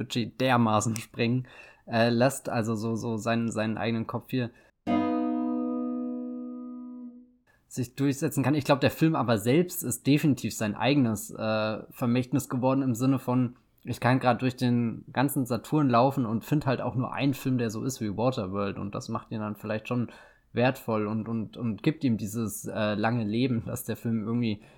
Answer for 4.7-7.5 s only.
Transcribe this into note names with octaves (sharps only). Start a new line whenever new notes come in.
B3 D#4 B4 F5